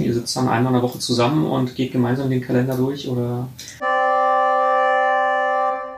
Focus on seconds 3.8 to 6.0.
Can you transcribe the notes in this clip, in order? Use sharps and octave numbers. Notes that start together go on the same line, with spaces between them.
C4 D5